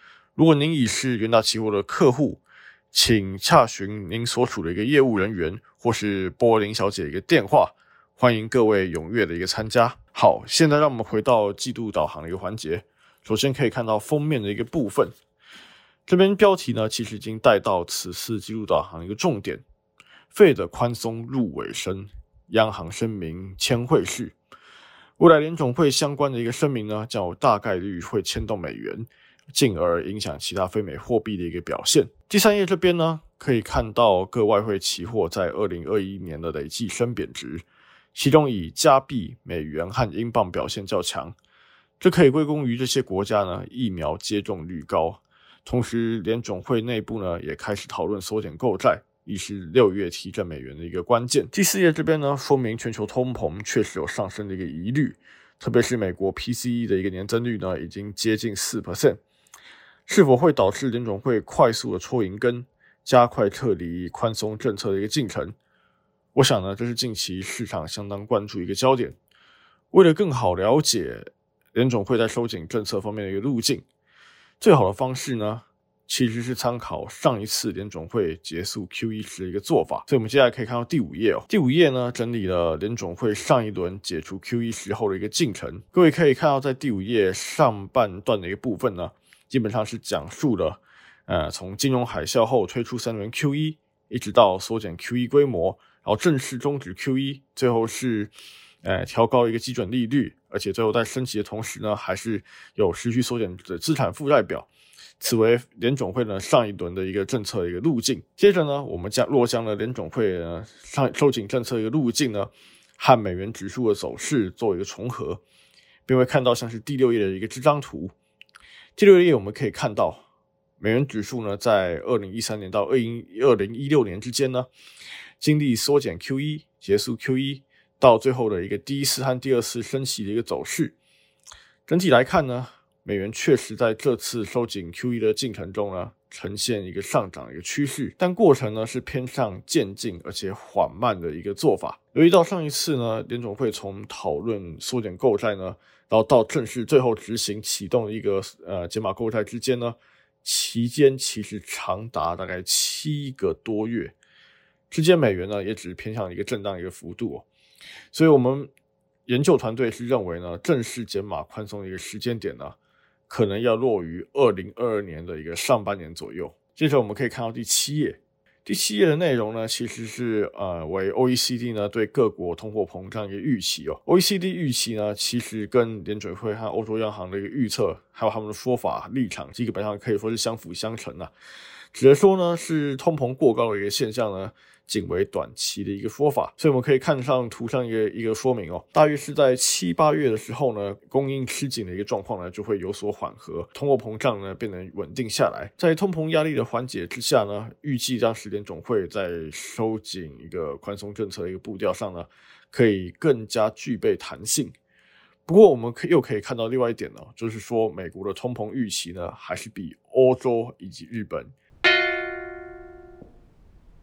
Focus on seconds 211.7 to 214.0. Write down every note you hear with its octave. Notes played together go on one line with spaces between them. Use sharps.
F4 F#4 D#5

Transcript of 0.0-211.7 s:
如果您已是元大期货的客户，请洽询您所处的一个业务人员，或是波林小姐一个电话，欢迎各位踊跃的一个参加。好，现在让我们回到季度导航的一个环节。首先可以看到封面的一个部分，这边标题呢其实已经带到此次季度导航一个重点：费的宽松入尾声，央行声明签汇式，未来联总会相关的一个声明呢，将有大概率会牵动美元。进而影响其他非美货币的一个表现。第三页这边呢，可以看到各外汇期货在二零二一年的累计升贬值，其中以加币、美元和英镑表现较强。这可以归功于这些国家呢疫苗接种率高，同时联总会内部呢也开始讨论缩减购债，已是六月提振美元的一个关键。第四页这边呢，说明全球通膨确实有上升的一个疑虑，特别是美国 PCE 的一个年增率呢已经接近四 percent。是否会导致联总会快速的戳银根，加快撤离宽松政策的一个进程？我想呢，这是近期市场相当关注一个焦点。为了更好了解联总会在收紧政策方面的一个路径，最好的方式呢，其实是参考上一次联总会结束 QE 时的一个做法。所以，我们接下来可以看到第五页哦。第五页呢，整理了联总会上一轮解除 QE 时候的一个进程。各位可以看到，在第五页上半段的一个部分呢。基本上是讲述了，呃，从金融海啸后推出三轮 QE，一直到缩减 QE 规模，然后正式终止 QE，最后是，呃，调高一个基准利率，而且最后在升级的同时呢，还是有持续缩减的资产负债表。此为联总会呢上一轮的一个政策的一个路径。接着呢，我们将若将了联总会呢上收紧政策一个路径呢，和美元指数的走势做一个重合，并会看到像是第六页的一个这张图。第六页我们可以看到，美元指数呢，在二零一三年到二零二零一六年之间呢，经历缩减 QE、结束 QE，到最后的一个第一次和第二次升息的一个走势。整体来看呢，美元确实在这次收紧 QE 的进程中呢，呈现一个上涨的一个趋势，但过程呢是偏向渐进而且缓慢的一个做法。由于到上一次呢，联总会从讨论缩减购债呢。然后到正式最后执行启动一个呃解码购债之间呢，期间其实长达大概七个多月，之间美元呢也只是偏向一个震荡一个幅度，所以我们研究团队是认为呢，正式减码宽松的一个时间点呢，可能要落于二零二二年的一个上半年左右。接着我们可以看到第七页。第七页的内容呢，其实是呃为 O E C D 呢对各国通货膨胀一个预期哦。O E C D 预期呢，其实跟联准会和欧洲央行的一个预测，还有他们的说法立场，基本上可以说是相辅相成的。只能说呢，是通膨过高的一个现象呢。仅为短期的一个说法，所以我们可以看上图上一个一个说明哦，大约是在七八月的时候呢，供应吃紧的一个状况呢就会有所缓和，通货膨胀呢变得稳定下来，在通膨压力的缓解之下呢，预计当时联总会在收紧一个宽松政策的一个步调上呢，可以更加具备弹性。不过我们可又可以看到另外一点呢，就是说美国的通膨预期呢，还是比欧洲以及日本